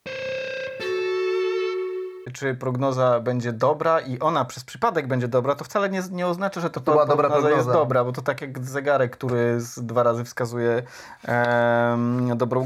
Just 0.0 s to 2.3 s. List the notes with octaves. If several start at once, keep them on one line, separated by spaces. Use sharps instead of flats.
C5 C#5
F#4 A4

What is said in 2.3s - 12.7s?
czy prognoza będzie dobra i ona przez przypadek będzie dobra, to wcale nie, nie oznacza, że to, to, dobra prognoza jest dobra, bo to tak jak zegarek, który z dwa razy wskazuje dobrą